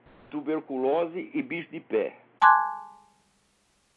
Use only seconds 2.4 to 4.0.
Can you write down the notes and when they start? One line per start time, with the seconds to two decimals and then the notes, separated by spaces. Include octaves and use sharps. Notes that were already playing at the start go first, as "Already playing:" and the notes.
2.42 G#5 A5 C6 D6 F#6 G#6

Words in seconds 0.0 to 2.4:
tuberculose e bicho de pé.